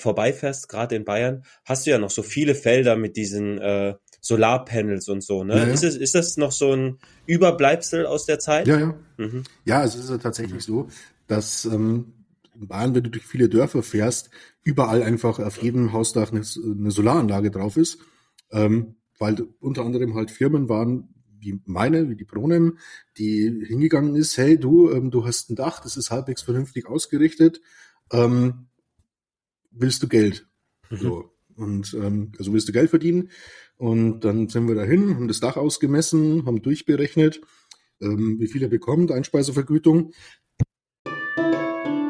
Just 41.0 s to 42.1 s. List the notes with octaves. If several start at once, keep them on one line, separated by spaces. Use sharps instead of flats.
D5
E4
C#5
D4